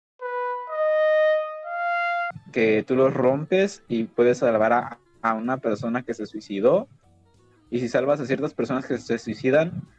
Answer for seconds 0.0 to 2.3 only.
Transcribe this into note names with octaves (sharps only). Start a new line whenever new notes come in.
B4
D#5
F5